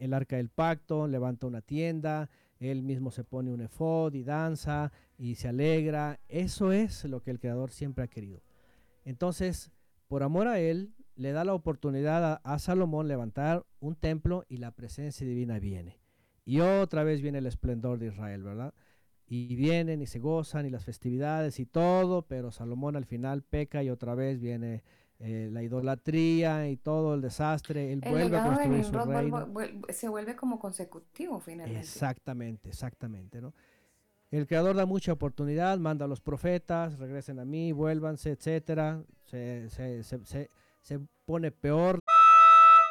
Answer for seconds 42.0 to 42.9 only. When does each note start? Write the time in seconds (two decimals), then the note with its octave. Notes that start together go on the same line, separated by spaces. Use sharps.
42.08 E5 D#6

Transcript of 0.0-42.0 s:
el arca del pacto, levanta una tienda, él mismo se pone un efod y danza y se alegra. Eso es lo que el Creador siempre ha querido. Entonces, por amor a él, le da la oportunidad a, Salomón levantar un templo y la presencia divina viene. Y otra vez viene el esplendor de Israel, ¿verdad? Y vienen y se gozan y las festividades y todo, pero Salomón al final peca y otra vez viene eh, la idolatría y todo el desastre, él vuelve a construir su reino. se vuelve como consecutivo finalmente. Exactamente, exactamente, ¿no? El creador da mucha oportunidad, manda a los profetas, regresen a mí, vuélvanse, etcétera. Se, se, se, se, pone peor